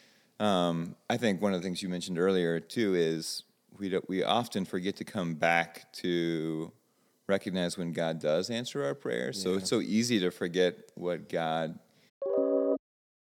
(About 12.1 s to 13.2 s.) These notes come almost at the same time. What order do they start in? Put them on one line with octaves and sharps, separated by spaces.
C#5 G4 B4 D#5 C#4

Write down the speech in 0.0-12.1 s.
um, I think one of the things you mentioned earlier too is we we often forget to come back to recognize when God does answer our prayers. So it's so easy to forget what God